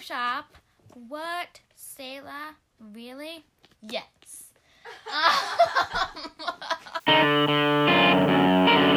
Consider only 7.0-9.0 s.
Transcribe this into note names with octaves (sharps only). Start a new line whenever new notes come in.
D3 D#4
D3
F#2 F4
F#2
D3 A#4